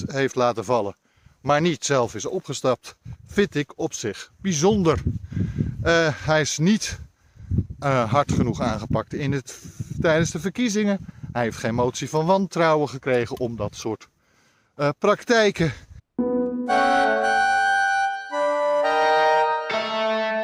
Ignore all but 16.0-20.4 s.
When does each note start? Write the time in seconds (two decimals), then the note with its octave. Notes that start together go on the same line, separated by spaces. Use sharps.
16.19 B3
16.69 A3 C#4 C#5 F#5 G5 F#6
17.23 G5 F#6
18.32 D4 B5
18.83 A#4 D#5 G5 A#5
19.71 A4 E5